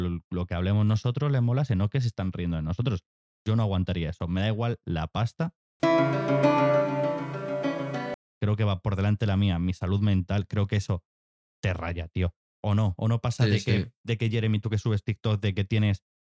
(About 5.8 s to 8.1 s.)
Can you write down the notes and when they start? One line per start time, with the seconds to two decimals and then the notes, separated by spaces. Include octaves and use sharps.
5.83 E3 E4
5.98 C#3
6.13 G3
6.28 C#3
6.43 E3 D4
6.58 C#3
6.74 G3
6.88 C#3
7.03 E3
7.18 C#3
7.34 G3
7.48 C#3
7.63 E3 C#4
7.79 C#3
7.93 G3 B3